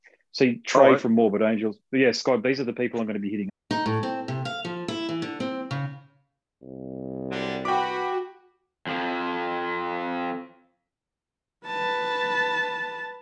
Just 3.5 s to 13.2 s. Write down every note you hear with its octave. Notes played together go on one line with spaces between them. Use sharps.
D#4
A2
C4
C3
F5
F3
E4
E3
D3
C4
C#3
C2
D3 F#3 G3
F#4 B4 G5 B5 D6
F2 F3
B4 A5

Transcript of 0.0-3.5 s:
see Trey right. from Morbid Angels, but yeah, Scott, these are the people I'm going to be hitting